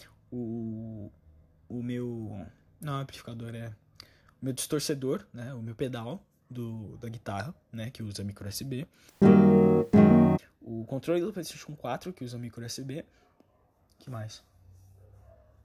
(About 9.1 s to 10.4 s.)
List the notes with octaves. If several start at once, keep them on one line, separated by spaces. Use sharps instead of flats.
F#2 D#3 F#3 G3 A#3
F#2 D#3 F#3 G#3
A#3